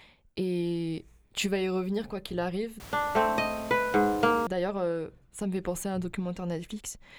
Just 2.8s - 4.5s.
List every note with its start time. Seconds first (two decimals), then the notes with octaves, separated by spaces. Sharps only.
2.93 D4
3.15 A3 C4
3.38 D#5
3.71 B4
3.94 G#2
4.23 A#3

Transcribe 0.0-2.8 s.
et tu vas y revenir quoi qu'il arrive.